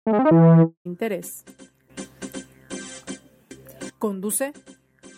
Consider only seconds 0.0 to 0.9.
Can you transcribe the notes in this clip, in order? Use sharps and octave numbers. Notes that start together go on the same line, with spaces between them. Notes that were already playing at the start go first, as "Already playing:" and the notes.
A3
G#3
C4
D#4
E3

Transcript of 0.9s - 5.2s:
interés. Conduce